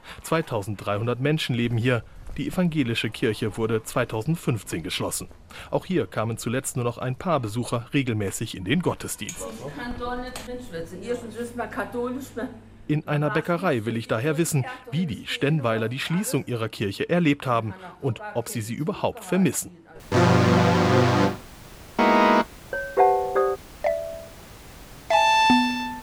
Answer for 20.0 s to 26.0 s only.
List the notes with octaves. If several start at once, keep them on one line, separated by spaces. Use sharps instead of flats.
G2 B2 F3
G#3 A#3 B3 D#4 E4 F#4
C#5
G4 B4 C5 E5 F#5 A5
G4 C5 D5 D#6
D5 E5
E5 G#5 A5
B3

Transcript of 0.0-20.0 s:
2300 Menschen leben hier. Die evangelische Kirche wurde 2015 geschlossen. Auch hier kamen zuletzt nur noch ein paar Besucher regelmäßig in den Gottesdienst. In einer Bäckerei will ich daher wissen, wie die Stennweiler die Schließung ihrer Kirche erlebt haben und ob sie sie überhaupt vermissen.